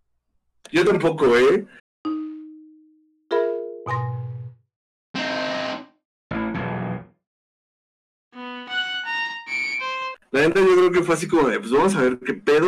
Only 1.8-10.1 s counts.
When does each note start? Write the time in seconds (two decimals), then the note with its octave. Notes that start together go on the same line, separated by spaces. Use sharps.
2.05 D#4
3.31 F4 G#4 A#4 E5 B5
3.86 G#2 B2 G#5 C6 A#6
5.15 C4 D#4
6.31 A1 E3
6.54 E1 B1 F2 A#2
8.35 B3
8.69 F#5 F#6
9.05 A#5
9.48 C#7 D7
9.80 C5